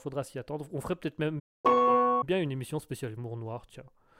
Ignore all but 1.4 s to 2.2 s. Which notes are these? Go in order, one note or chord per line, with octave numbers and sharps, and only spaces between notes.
B3 C#6
B3